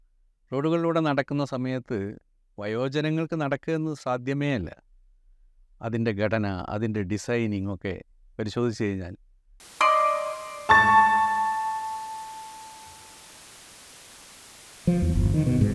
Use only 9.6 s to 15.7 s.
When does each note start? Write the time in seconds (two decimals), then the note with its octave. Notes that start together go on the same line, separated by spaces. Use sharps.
9.81 D5 D#5 C6
10.69 A5 C#6 A6
14.87 F3
15.02 E2
15.15 G1
15.34 D#3
15.46 B2
15.61 G#2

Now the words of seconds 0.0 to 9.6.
റോഡുകളിലൂടെ നടക്കുന്ന സമയത്ത് വയോജനങ്ങൾക്ക് നടക്കുക എന്ന് സാധ്യമേ അല്ല. അതിന്റെ ഘടന അതിന്റെ ഡിസൈനിങ് ഒക്കെ പരിശോധിച്ച് കഴിഞ്ഞാൽ